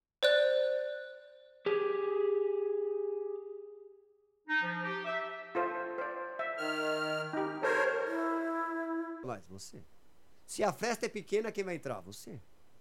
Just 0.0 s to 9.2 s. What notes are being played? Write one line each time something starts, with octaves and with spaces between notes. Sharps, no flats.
C5 D5 F#6
G4 G#4
D#4
F3
G4
E5
F4 A4 C5
C5 D5
E5
D#3 F6
D#4 G4
A4 A#4 C5 C#5
E4